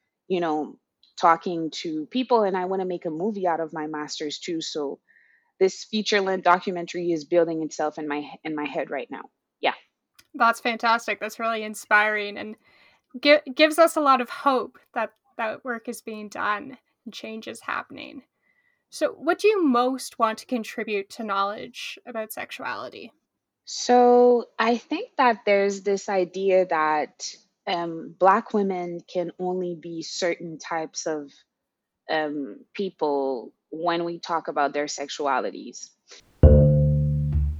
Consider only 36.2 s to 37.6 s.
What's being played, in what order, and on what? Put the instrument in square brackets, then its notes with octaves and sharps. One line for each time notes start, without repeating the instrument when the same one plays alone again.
[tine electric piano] D2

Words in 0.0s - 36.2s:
you know talking to people and i want to make a movie out of my masters too so this feature length documentary is building itself in my in my head right now. Yeah. That's fantastic. That's really inspiring and gi- gives us a lot of hope that that work is being done and change is happening. So, what do you most want to contribute to knowledge about sexuality? So, I think that there's this idea that um, Black women can only be certain types of um, people when we talk about their sexualities.